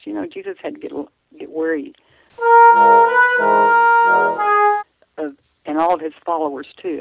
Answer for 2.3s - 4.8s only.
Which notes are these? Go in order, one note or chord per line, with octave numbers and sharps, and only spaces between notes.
A#4
C#2 C#3 G#3 A#4
B4
G#2 E3 G#3 A#4
E2 B2 G#3
G#4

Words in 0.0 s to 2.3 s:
You know, Jesus had to get get worried